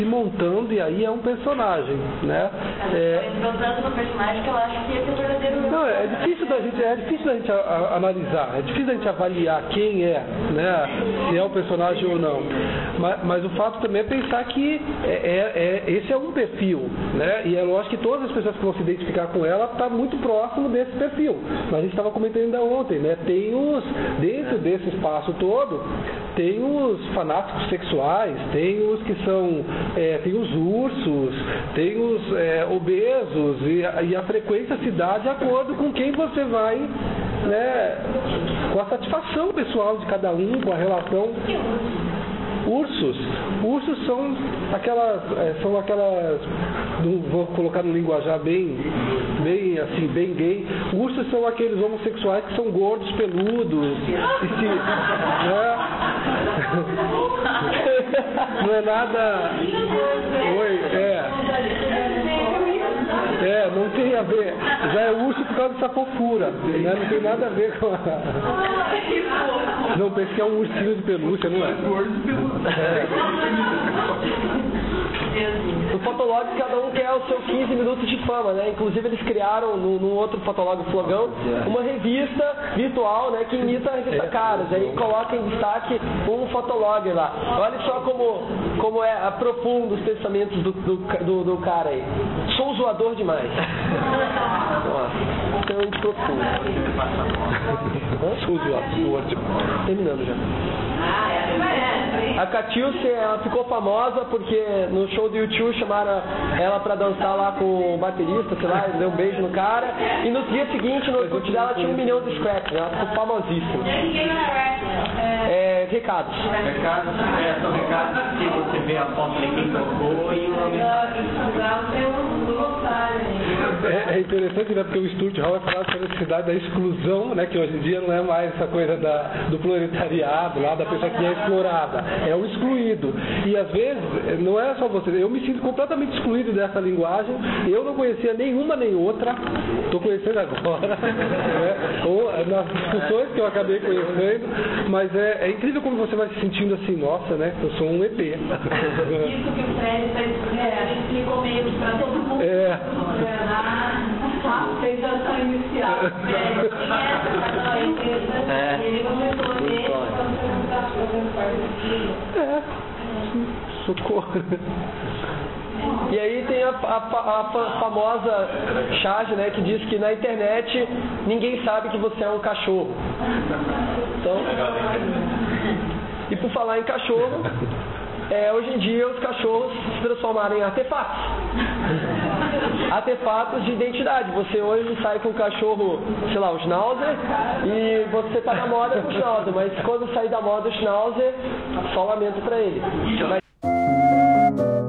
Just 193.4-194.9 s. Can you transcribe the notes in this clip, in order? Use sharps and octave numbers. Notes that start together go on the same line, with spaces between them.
F2 F5
C#3
C#4
G#3
B2 D5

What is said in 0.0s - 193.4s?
montando e aí é um personagem, né? É, Entrou tanto no personagem que eu acho que é o verdadeiro não, é difícil da gente, é difícil da gente a- a- analisar, é difícil da gente avaliar quem é, né? Se é o personagem ou não. Mas, mas o fato também é pensar que é, é- é- esse é um perfil, né? E é lógico que todas as pessoas que vão se identificar com ela está muito próximo desse perfil. Mas a gente estava comentando ainda ontem, né? Tem os, dentro desse espaço todo, tem os fanáticos sexuais, tem os que são, é, tem os ursos, tem os é, obesos e a, e a frequência se dá de acordo com quem você vai, né? Com a satisfação pessoal de cada um, com a relação. Ursos. Ursos são aquelas, é, são aquelas, vou colocar no linguajar bem, bem assim, bem gay. Ursos são aqueles homossexuais que são gordos, peludos, e se, né? Não é nada. Oi, é. É, não tem a ver. Já é urso por causa dessa fofura. Né? Não tem nada a ver com a. Não, pense que é um ursinho de pelúcia, não é? No Fotolog, cada um quer os seus 15 minutos de fama, né? Inclusive, eles criaram no, no outro Fotolog Flogão uma revista virtual, né? Que imita a revista Caras. Aí coloca em destaque um Fotolog lá. Olha só como, como é profundo os pensamentos do, do, do, do cara aí. Sou zoador demais. Nossa, bastante profundo. Sou zoador demais. Terminando já. A Catiúcia, ela ficou famosa porque no show do YouTube chamaram ela pra dançar lá com o baterista, sei lá, deu um beijo no cara. E no dia seguinte, no Orkut dela, tinha um milhão de scraps, né? ela ficou famosíssima. É, recados. Recado, é, são recados que você vê a foto de quem tocou e o nome É, é interessante, né? Porque o Stuart Hall vai falar sobre a necessidade da exclusão, né? Que hoje em dia não é mais essa coisa da, do proletariado, lá da pessoa que é explorada. É o excluído. E às vezes, eh, não é só você. Eu me sinto completamente excluído dessa linguagem. Eu não conhecia nenhuma nem outra. Estou conhecendo agora. né? Ou eh, nas discussões que eu acabei conhecendo. Mas é, é incrível como você vai se sentindo assim, nossa, né? Eu sou um ET. Isso que o Fred é, explicou meio que pra todo mundo. É. Ah, fez a ação inicial. É. E ele começou a ler, É. Socorro. E aí tem a, a, a fa- famosa charge, né, que diz que na internet ninguém sabe que você é um cachorro. Então, e por falar em cachorro, é, hoje em dia os cachorros se transformaram em artefatos. Artefatos de identidade. Você hoje sai com o cachorro, sei lá, o Schnauzer, e você tá na moda com o Schnauzer, mas quando sair da moda o Schnauzer, só lamento pra ele. Vai